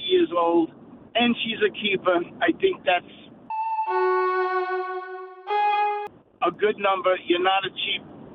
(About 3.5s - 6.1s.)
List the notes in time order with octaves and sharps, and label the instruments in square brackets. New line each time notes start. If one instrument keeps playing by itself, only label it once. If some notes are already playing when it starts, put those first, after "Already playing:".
Already playing: [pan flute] A5
[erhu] F#4
G#4